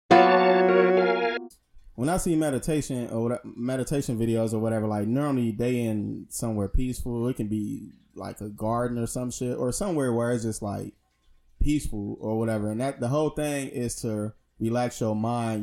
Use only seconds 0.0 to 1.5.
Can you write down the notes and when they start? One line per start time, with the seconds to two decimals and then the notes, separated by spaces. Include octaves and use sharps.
0.11 F#3 A#3 B3 F4 F#4 C#5 A5
0.69 A#4 C#5
0.97 A#4 F5 G#5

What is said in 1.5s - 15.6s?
when I see meditation or meditation videos or whatever, like normally they in somewhere peaceful. It can be like a garden or some shit or somewhere where it's just like peaceful or whatever. And that the whole thing is to relax your mind.